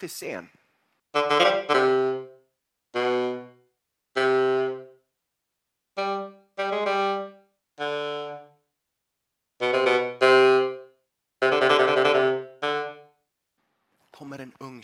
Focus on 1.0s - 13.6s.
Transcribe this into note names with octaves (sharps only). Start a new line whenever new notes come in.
D3
D3
F3
G3
D3
C3
B2
C3
G3
G3
G#3
G3
D3
B2
C3
B2
C3
C3
D3
C3
D3
C3
D3
C3
D3
C3
D3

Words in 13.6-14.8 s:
kommer en ung